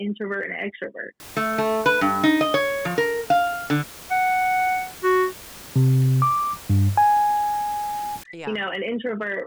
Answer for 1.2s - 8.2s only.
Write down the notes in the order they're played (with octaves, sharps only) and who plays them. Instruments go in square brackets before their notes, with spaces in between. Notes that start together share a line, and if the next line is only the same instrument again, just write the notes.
[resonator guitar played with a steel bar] A3
A3
B4
G2
D#4
D#5
C#5
F3
A#4
F5
D3
[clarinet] F#5
F#4
[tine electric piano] C3
D6
G2
G#5